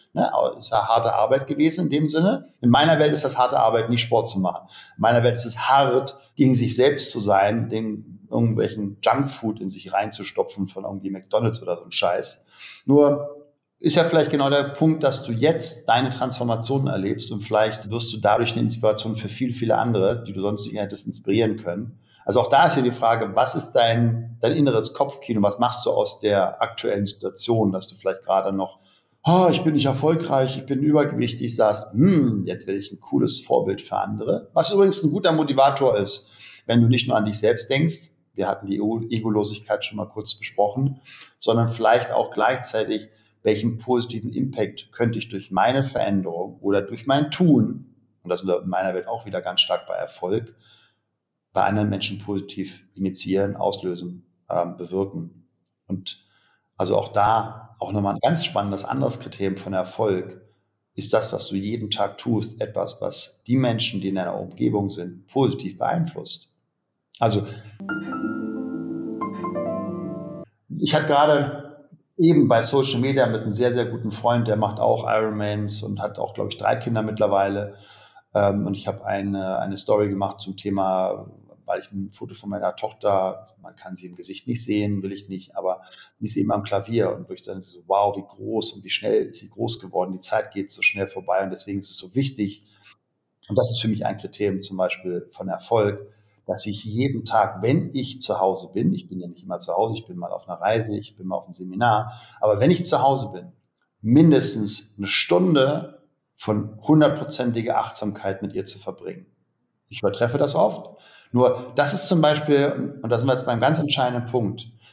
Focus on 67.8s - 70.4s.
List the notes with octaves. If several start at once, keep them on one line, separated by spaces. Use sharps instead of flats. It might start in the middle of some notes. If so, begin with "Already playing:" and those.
Already playing: G3
E3 F6
C4
E6
A2
A3
C4
E3
E3
A3
G3 C6
F2
C6
B3 D5
E5
G3
F2
D3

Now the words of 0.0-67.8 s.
Ne, ist ja harte Arbeit gewesen in dem Sinne. In meiner Welt ist das harte Arbeit, nicht Sport zu machen. In meiner Welt ist es hart, gegen sich selbst zu sein, den irgendwelchen Junkfood in sich reinzustopfen von irgendwie McDonalds oder so ein Scheiß. Nur ist ja vielleicht genau der Punkt, dass du jetzt deine Transformation erlebst und vielleicht wirst du dadurch eine Inspiration für viele, viele andere, die du sonst nicht hättest inspirieren können. Also auch da ist ja die Frage, was ist dein, dein inneres Kopfkino? Was machst du aus der aktuellen Situation, dass du vielleicht gerade noch oh, ich bin nicht erfolgreich, ich bin übergewichtig, sagst, hm, jetzt werde ich ein cooles Vorbild für andere. Was übrigens ein guter Motivator ist, wenn du nicht nur an dich selbst denkst, wir hatten die Egolosigkeit schon mal kurz besprochen, sondern vielleicht auch gleichzeitig, welchen positiven Impact könnte ich durch meine Veränderung oder durch mein Tun, und das in meiner Welt auch wieder ganz stark bei Erfolg, bei anderen Menschen positiv initiieren, auslösen, ähm, bewirken. Und also auch da, auch nochmal ein ganz spannendes anderes Kriterium von Erfolg, ist das, was du jeden Tag tust, etwas, was die Menschen, die in deiner Umgebung sind, positiv beeinflusst. Also